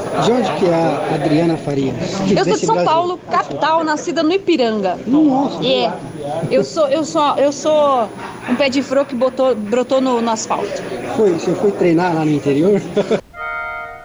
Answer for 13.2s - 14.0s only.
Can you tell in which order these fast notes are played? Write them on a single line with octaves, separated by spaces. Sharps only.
F5 D#5 A#4 F#5